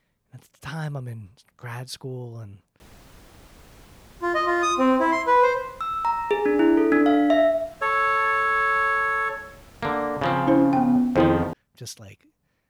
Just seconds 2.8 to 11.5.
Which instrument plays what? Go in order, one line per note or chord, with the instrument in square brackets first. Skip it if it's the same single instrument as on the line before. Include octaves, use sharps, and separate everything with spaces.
[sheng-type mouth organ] F4
D#5
F4
D#6
C4
E4
C6
B4
C5
[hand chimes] E6
A#5
G#4
D4
E4
A4
D4
F5
E5
[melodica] A4 C#5
[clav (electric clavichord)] D3 A#3
C#3 F3 C4
[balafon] C#4 E4 C5
B3 G5
[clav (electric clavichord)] F2 D#3 F3 [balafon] E4 G#4 C5